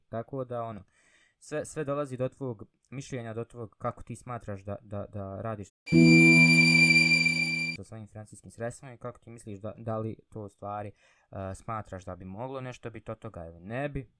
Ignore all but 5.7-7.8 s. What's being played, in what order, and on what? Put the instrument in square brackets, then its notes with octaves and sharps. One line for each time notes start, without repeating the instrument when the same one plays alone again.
[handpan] E3 B3 E4 [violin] D7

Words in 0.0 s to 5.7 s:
Tako da, ono, sve, sve dolazi do tvog mišljenja, do tvog kako ti smatraš da, da, da radiš